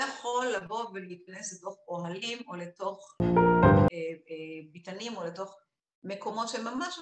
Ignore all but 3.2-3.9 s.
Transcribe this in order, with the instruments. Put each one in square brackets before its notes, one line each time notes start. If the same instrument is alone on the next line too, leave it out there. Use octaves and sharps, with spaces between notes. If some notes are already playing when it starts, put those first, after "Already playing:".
Already playing: [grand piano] A#1 A#2 F3
A#4
G1 G2 G3 C5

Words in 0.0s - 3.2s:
יכול לבוא ולהיכנס לתוך אוהלים או לתוך